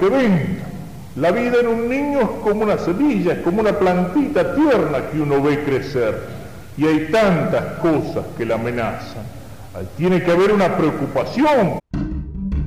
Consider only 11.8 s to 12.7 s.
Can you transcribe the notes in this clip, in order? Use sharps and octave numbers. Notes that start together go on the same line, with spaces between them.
D#4
D2
G3
D2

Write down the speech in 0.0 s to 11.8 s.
que venga, la vida en un niño es como una semilla, es como una plantita tierna que uno ve crecer. Y hay tantas cosas que la amenazan. Tiene que haber una preocupación